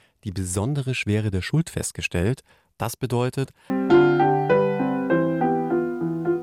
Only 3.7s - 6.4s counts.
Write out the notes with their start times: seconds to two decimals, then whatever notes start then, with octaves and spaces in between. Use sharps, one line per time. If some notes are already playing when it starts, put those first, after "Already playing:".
Already playing: G3 C4
3.89 D3 F4
4.19 D3 G4
4.49 G3 B4
4.79 C4
5.10 E3 C5
5.41 B3 G4
5.70 B3 F4
6.01 E3
6.25 F4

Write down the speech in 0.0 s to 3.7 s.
die besondere Schwere der Schuld festgestellt. Das bedeutet,